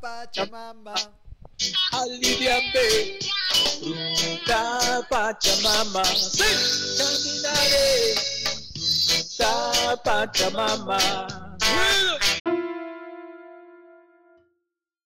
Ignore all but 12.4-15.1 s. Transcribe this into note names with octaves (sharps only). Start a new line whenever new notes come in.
E4 F4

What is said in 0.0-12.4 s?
Pachamama, aliviame. Ruta Pachamama, sí, caminaré. Ruta Pachamama,